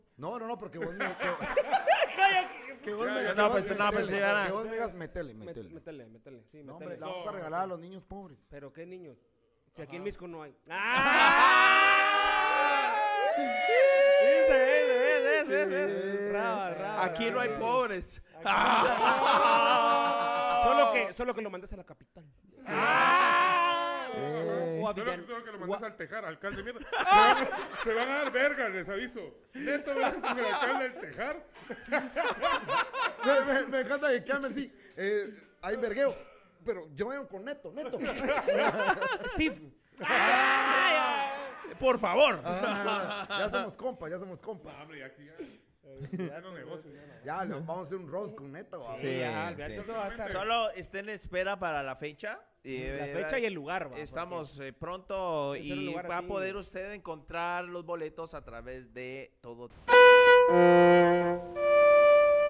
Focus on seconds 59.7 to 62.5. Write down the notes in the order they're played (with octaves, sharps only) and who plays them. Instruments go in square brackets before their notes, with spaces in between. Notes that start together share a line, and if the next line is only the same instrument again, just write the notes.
[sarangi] B4
F3
D5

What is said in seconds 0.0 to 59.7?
No, no, no, porque vos me. Que, vos me. No, pues no, pues Que vos me digas, métele, métele. Métele, métele. Sí, no, hombre, la vamos a regalar a los niños pobres. ¿Pero qué niños? Si aquí en Misco no hay. ¡Ah! Dice, dice, Aquí no hay pobres. Solo que, solo que lo mandes a la capital. ¡Ah! O a Villan... Solo que lo mandes al Tejar, alcalde. Mierda. Se van a dar verga, les aviso. Neto, con el alcalde del Tejar. me, me, encanta que Camer, sí. Eh, hay vergueo. Pero yo vengo con Neto, Neto. Steve. Por favor. Ah, ya somos compas, ya somos compas. hombre, aquí ya. Ya, vamos a hacer un roast con Neto. Sí, Solo estén en espera para la fecha. la eh, fecha y el lugar. estamos eh, pronto y va a poder usted encontrar los boletos a través de Todo